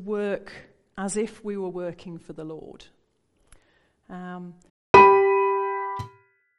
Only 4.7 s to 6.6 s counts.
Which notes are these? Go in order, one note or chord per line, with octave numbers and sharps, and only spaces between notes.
G4 B5 D#7